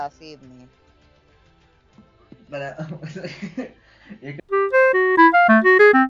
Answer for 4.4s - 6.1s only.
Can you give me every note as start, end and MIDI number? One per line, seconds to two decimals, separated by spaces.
4.52 4.66 67
4.73 4.90 72
4.94 5.13 66
5.18 5.27 64
5.33 5.45 77
5.49 5.59 57
5.64 5.79 66
5.79 5.93 68
5.94 6.03 60